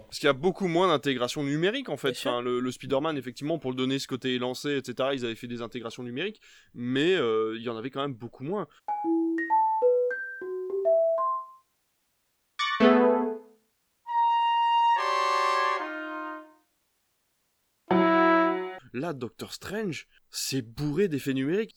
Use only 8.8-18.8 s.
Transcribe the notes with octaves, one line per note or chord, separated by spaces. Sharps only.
G#5
E4
A#6
A5
B4
G6
F#4
G4
E5
C6
C#6 D6 F#6 A6 A#6 C#7
A3 B3 G#4 A4 B4
A#5
F#4 G4 C#5 D5 A5 C6
D#4 F4
F#3 E4